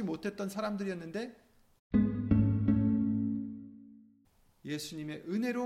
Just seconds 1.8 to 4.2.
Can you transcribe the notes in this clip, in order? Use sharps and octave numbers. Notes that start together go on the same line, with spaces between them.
G#2 G#3 B3
G#2 A3 C#4
G#2 A3 C#4